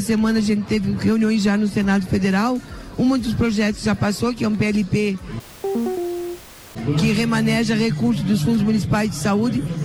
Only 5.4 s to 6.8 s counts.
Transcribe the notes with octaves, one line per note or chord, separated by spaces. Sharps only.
G4
A#3
F#4
F4